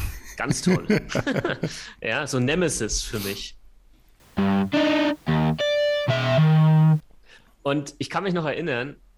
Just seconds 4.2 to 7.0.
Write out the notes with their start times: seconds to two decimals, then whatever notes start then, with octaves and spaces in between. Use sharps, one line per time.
4.38 G2
4.73 D4 D#4
5.28 D#2
5.60 D5
6.08 B2 E5
6.38 D#3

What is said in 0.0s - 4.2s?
ganz toll. ja, so Nemesis für mich.